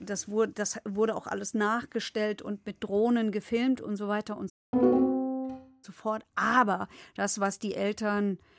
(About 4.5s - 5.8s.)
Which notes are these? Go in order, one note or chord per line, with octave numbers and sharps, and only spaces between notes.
B3
F#4
C4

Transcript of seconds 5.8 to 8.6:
so fort. Aber das, was die Eltern